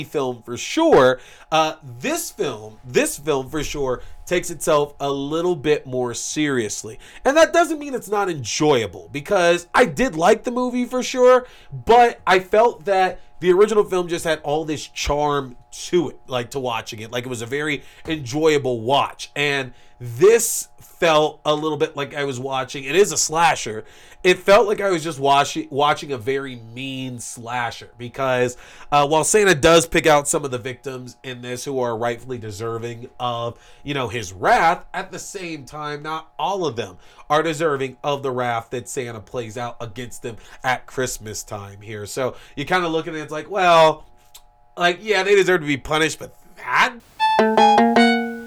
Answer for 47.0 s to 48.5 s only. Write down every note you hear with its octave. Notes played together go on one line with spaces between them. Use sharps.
A5
A3
A3 G#5
A#3
A#3 F#5